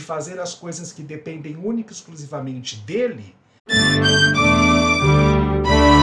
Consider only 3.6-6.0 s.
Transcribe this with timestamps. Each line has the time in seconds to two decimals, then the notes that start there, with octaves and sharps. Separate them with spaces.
3.71 G1 G2 D3 A3 A6
4.05 G6
4.36 E2 B2 A3 D4 D6
5.01 D2 D3 G3
5.67 D2 D3 A3 D4 B5